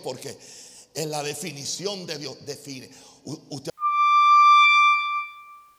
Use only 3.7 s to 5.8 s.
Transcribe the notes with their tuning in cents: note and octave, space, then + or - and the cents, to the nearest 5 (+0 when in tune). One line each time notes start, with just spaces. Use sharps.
D6 +5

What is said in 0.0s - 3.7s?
porque es la definición de Dios. Define. Usted